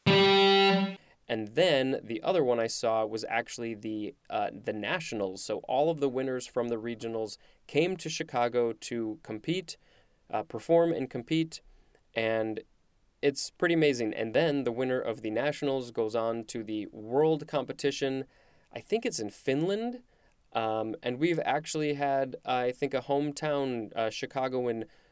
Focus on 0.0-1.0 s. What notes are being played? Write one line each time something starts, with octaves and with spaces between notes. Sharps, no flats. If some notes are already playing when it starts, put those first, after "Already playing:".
G3 G4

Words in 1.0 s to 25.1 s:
And then the other one I saw was actually the uh, the nationals. So all of the winners from the regionals came to Chicago to compete, uh, perform and compete, and it's pretty amazing. And then the winner of the nationals goes on to the world competition. I think it's in Finland. Um, and we've actually had, I think, a hometown uh, Chicagoan